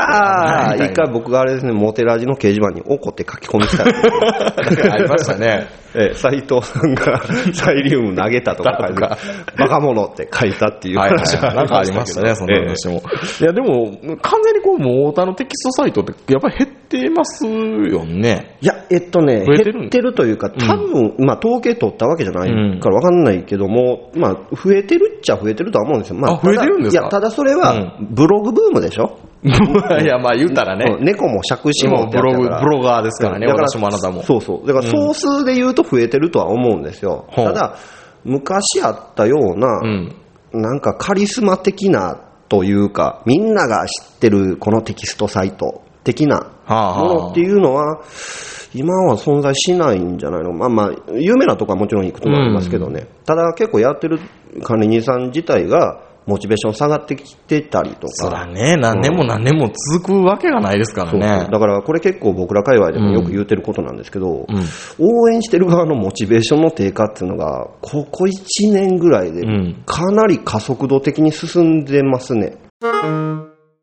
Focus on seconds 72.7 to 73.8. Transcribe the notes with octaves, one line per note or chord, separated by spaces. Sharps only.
A#3
G#4
D#3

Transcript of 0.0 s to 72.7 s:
ああ、 一回僕があれですね、モテラジの掲示板に怒って書き込みした。ありましたね。え、斎藤さんがサイリウム投げたとか書いバカ者って書いたっていうはいはい話はい。なんかありましたね、そんなええ話も。いや、でも、完全にこう、モーターのテキストサイトって、やっぱり減ってますよね。いや、えっとね、増えてるん減ってるというか、多分、まあ、統計取ったわけじゃないからわかんないけども、まあ、増えてるっちゃ増えてるとは思うんですよ。まあ増えてるんですか？ただいや、ただそれは、ブログブームでしょ？いや、まあ言うたらねう。ん猫も杓子ももうブログ、ブグロガーですからね、私もあなたも。そうそう。だから総数で言うと増えてるとは思うんですよ。ほうただ、昔あったような、うん。なんかカリスマ的なというか、みんなが知ってるこのテキストサイト的なものっていうのは、今は存在しないんじゃないの？まあまあ、有名なとこはもちろんいくつもありますけどね。ただ結構やってる管理人さん自体が、モチベーション下がってきてたりとか。そらね、何年も何年も続くわけがないですからそうね。だからこれ結構僕ら界隈でもよく言うてることなんですけど、うん。応援してる側のモチベーションの低下っていうのが、ここ1年ぐらいでうんかなり加速度的に進んでますね。